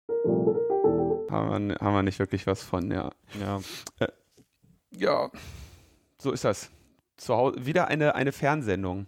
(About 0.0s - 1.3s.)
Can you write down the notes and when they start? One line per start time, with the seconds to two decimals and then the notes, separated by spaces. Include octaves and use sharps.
0.09 A#4
0.24 C2 A#2 F3 A3
0.47 A4
0.54 A#4
0.70 G4
0.84 E1 E2 E3 A4
0.98 G4
1.10 A4